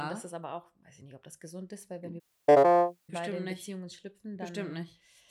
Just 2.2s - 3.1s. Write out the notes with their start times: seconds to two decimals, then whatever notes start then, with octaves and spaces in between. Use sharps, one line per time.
2.49 D3
2.56 C#3
2.64 F3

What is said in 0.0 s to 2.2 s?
Und das ist aber auch, weiß ich nicht, ob das gesund ist, weil wenn wir